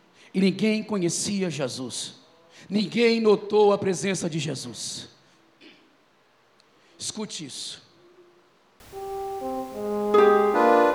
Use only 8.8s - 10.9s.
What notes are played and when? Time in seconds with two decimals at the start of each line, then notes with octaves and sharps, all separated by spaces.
8.94 G4
9.41 C4
9.74 G#3
10.14 G4 G#4
10.54 A#3 D4 F4 B4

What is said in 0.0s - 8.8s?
e ninguém conhecia Jesus, ninguém notou a presença de Jesus. Escute isso.